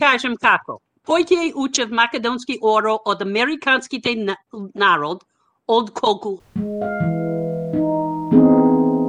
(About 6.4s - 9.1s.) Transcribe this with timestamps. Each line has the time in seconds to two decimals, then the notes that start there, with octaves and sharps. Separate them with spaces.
6.56 G#3
6.82 F5
7.00 E3
7.73 D#4
8.31 E3 B3 C4 D#4 G#4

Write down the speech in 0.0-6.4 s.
кажам како. Појќе учев македонски оро од американските народ, од колку